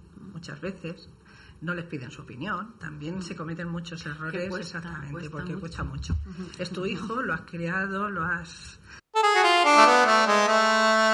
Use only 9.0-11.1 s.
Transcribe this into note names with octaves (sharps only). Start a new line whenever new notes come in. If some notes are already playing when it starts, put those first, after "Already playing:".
A4
G#4
F#4
F4
D4
A3
B3
A3
G#3
A3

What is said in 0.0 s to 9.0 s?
muchas veces, no les piden su opinión, también se cometen muchos errores cuesta, exactamente, cuesta porque mucho. cuesta mucho. Es tu hijo, lo has criado, lo has